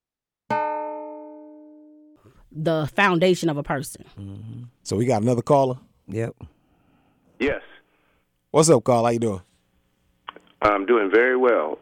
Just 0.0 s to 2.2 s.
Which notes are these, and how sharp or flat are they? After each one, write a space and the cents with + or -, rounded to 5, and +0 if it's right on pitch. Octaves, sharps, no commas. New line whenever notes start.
D#4 -45 A4 -25